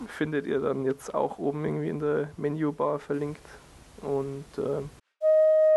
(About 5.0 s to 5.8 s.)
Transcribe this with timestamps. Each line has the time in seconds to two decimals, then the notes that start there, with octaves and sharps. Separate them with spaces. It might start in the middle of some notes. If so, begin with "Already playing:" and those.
5.22 D#5